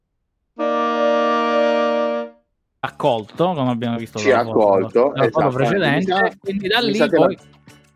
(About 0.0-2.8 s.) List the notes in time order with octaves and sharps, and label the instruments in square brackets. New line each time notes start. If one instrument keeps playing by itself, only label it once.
[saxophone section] A#3 D#4 D5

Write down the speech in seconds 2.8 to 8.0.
accolto, come abbiamo visto Ci ha accolto, dalla esatto. precedente, quindi da lì poi... La